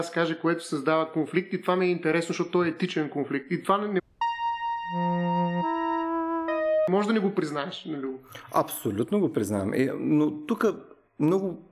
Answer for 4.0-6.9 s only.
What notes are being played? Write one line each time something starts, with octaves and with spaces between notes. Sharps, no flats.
A#5
F3
E4
D#5